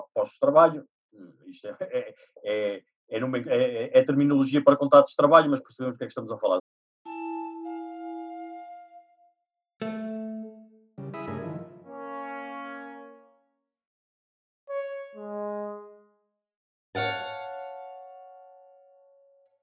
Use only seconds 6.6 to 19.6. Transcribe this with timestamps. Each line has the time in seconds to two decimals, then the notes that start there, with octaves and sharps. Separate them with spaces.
7.06 E4 G#5 A5
7.65 F5
9.82 A3
10.98 C#3 G3
11.14 E4 G#4 E5 B5 D#6
11.28 G2 C#3 A3 D4 A#4 G#5
11.43 D#3 F3 E4
11.86 A#3 C#4
14.69 C#5
15.15 G#3
16.95 C#5 F5 F#5 A5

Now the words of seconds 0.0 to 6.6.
postos de trabalho, hum, isto é, é, é, é, numa, é, é, terminologia para contratos de trabalho, mas percebemos o que é que estamos a falar.